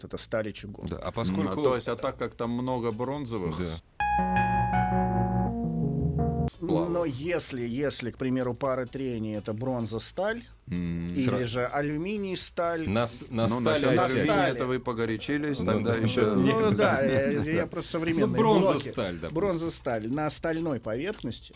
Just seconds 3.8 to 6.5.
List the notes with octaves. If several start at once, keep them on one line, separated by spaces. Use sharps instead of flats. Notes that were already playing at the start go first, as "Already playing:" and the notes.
B1 G#5
F#3
A#2 G#5
B1
B1 F#5
F#3
A#2
B1
A#3
E3
C#3
D#2
A#3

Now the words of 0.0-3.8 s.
Это сталь и чугун. Да, а Ну, поскольку... то есть, а так как там много бронзовых Да.